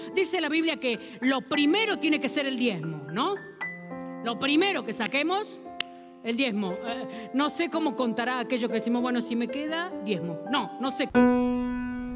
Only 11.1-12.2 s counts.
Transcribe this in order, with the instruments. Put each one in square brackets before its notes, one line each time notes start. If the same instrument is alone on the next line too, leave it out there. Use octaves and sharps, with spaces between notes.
[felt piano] B3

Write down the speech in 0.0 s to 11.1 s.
dice la Biblia que lo primero tiene que ser el diezmo, ¿no? Lo primero que saquemos, el diezmo. Eh, no sé cómo contará aquello que decimos, bueno, si me queda, diezmo. No, no sé